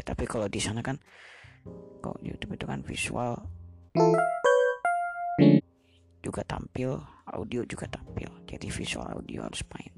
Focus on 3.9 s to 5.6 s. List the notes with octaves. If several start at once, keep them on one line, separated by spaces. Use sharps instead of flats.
E3 E4 F4 A4
E5 F5
B4 C#5 G6
F5
D3 F3 G#3 A3 C#4 D4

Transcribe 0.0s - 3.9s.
Tapi kalau di sana kan di YouTube itu kan visual